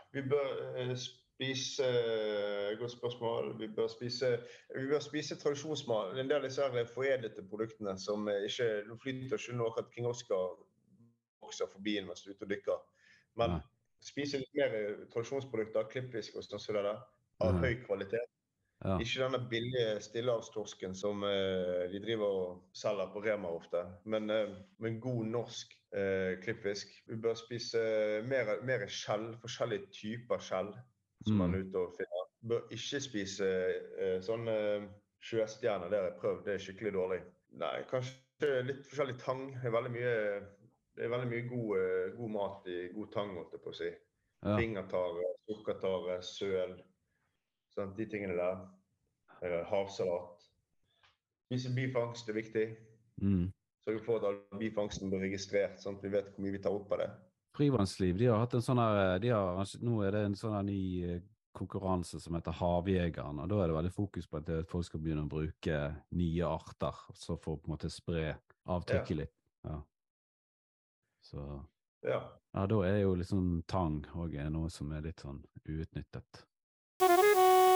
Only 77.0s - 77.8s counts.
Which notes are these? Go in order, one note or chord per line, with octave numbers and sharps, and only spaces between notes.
F#4
F4
F#4
G#4
F#4